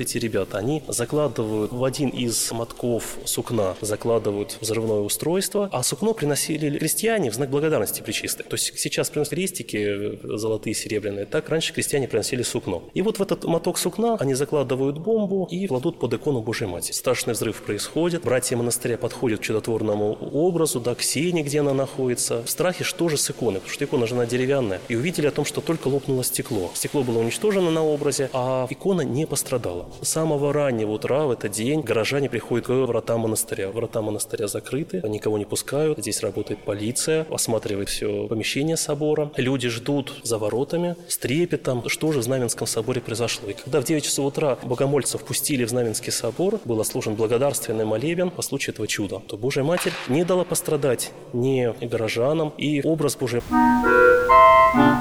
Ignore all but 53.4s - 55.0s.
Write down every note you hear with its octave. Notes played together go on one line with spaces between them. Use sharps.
B3 D#4
E4 F#4 A#4 B4
E5 A#5 C6
A#2 C#3 B3 C#4 D4